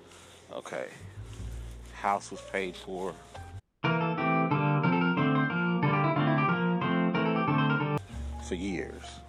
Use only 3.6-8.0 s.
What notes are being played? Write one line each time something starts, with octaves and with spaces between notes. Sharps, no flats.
E3 A#3 A#4
A4
E3 A3 C4 G4
D3 G3 A#3 A4
F3 C4 A#4
A4
A#4
D3 A3 C4 C5
C5
F3 A#3 A#4
D3 G3 A#3 A4
G4
E4
D3 A3 C4 F4
E4
G4
F3 A#3 A#4
F3 A3 C4 C5
E3 A3 C4 A#4
A4
G4
D3 A3 C4 A4
C5
A#4
D3 G3 A4